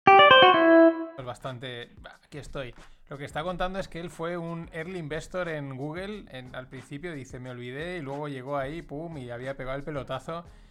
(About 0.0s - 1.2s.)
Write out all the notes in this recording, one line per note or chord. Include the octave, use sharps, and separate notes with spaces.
G4
D5
C5
F#4
E4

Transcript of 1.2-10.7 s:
Es bastante... Aquí estoy. Lo que está contando es que él fue un early investor en Google, al principio dice, me olvidé, y luego llegó ahí, pum, y había pegado el pelotazo.